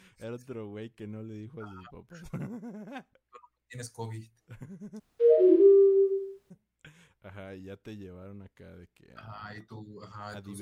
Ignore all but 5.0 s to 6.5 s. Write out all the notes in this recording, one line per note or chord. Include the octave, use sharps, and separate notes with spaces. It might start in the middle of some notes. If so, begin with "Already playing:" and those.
A#4
D#5
F#4
E4
G4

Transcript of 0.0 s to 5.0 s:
era otro güey que no le dijo a sus papás. Tienes COVID.